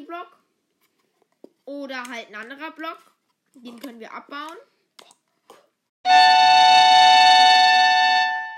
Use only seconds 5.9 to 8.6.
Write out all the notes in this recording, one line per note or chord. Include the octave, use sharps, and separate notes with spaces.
F#5 A5